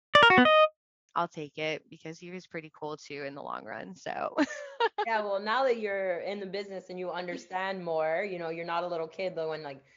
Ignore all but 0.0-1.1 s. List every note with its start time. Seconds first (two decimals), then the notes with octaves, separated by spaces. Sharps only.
0.15 D5
0.23 A#4
0.30 F#4
0.38 B3
0.45 D#5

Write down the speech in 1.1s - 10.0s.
I'll take it because he was pretty cool too in the long run. So yeah, well, now that you're in the business and you understand more, you know, you're not a little kid though, and like